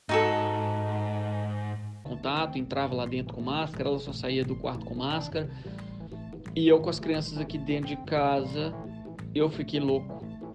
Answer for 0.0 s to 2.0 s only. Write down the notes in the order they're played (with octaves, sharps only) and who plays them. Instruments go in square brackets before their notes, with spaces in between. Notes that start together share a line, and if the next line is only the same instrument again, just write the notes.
[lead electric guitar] G#2 [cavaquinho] D#4 F#4 A4